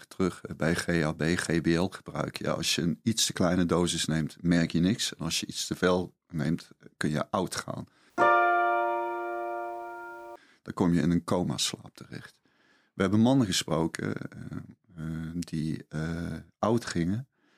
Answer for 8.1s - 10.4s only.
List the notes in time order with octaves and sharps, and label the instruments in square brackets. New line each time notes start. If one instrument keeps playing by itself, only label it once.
[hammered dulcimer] F4 A#4 D5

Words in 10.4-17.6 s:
Dan kom je in een coma-slaap terecht. We hebben mannen gesproken die oud gingen